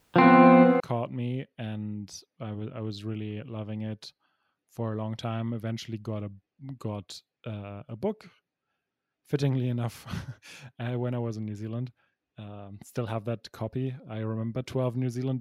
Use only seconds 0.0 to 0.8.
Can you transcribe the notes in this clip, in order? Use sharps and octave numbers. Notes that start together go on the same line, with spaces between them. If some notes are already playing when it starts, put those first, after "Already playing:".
F3 B3 C4